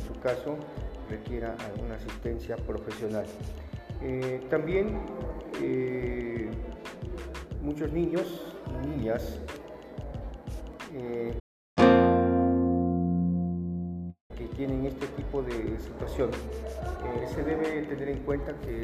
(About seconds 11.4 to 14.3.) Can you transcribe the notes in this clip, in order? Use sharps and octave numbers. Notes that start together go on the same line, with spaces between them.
F2 F3 A#3 C4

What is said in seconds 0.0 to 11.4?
su caso requiera alguna asistencia profesional. Eh, también eh, muchos niños y niñas eh,